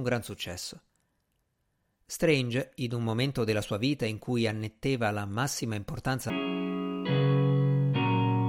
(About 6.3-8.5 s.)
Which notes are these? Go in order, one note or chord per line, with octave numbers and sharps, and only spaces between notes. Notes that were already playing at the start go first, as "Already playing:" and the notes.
Already playing: F#3 C#4 E4 G#4
C#3 F#3 C#4 G#4 B4
A#2 F#3 C#4 F#4 A#4